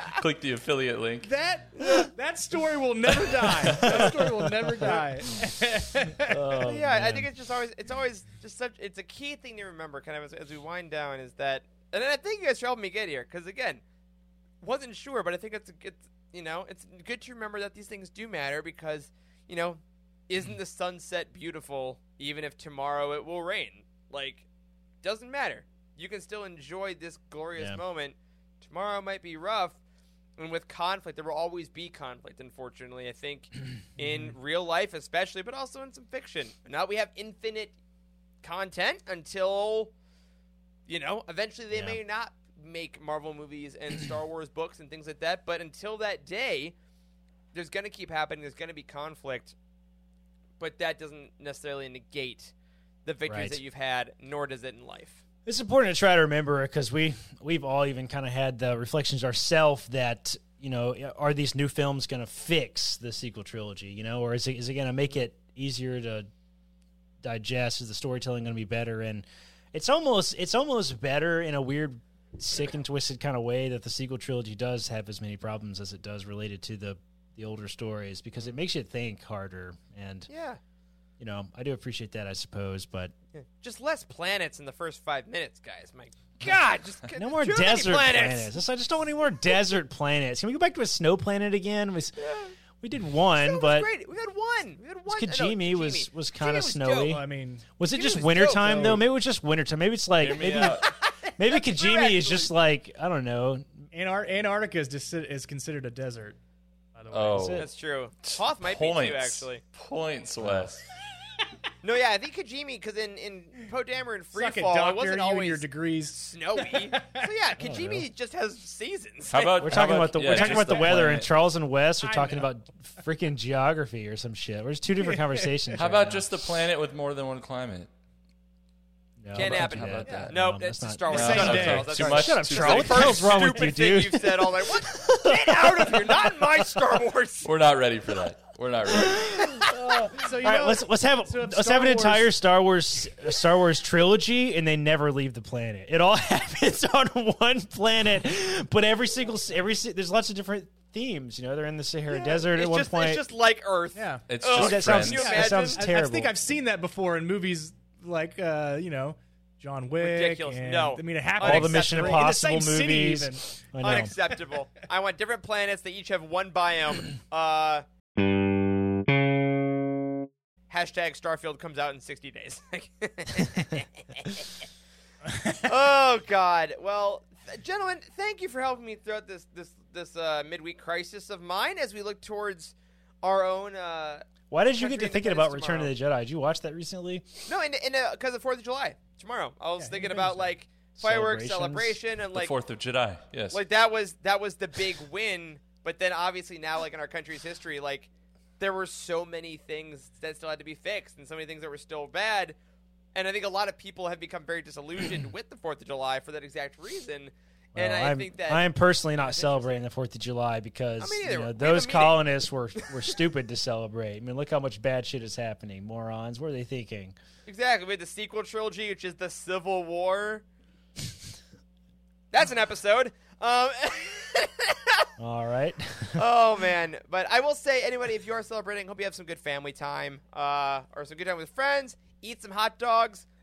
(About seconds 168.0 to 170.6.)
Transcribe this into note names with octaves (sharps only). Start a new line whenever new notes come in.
G2
C#3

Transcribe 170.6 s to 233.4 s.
hashtag Starfield comes out in 60 days. oh God. Well, th- gentlemen, thank you for helping me throughout this this this uh, midweek crisis of mine as we look towards our own. Uh, Why did you get to thinking Independence about Return of the Jedi? Did you watch that recently? no, in in because of Fourth of July tomorrow. I was Yeah, thinking about like fireworks celebration and The like Fourth of July. Yes. like that was that was the big win but then obviously now like in our country's history like there were so many things that still had to be fixed and so many things that were still bad and i think a lot of people have become very disillusioned with the fourth of july for that exact reason and Well, i I'm, think that I'm personally not celebrating the Fourth of July because I you know, way. We have a those colonists were were stupid to celebrate. I mean, look how much bad shit is happening. Morons. What are they thinking? exactly we had the sequel trilogy which is the civil war that's an episode um All right. oh man but i will say anybody if you are celebrating hope you have some good family time uh, or some good time with friends eat some hot dogs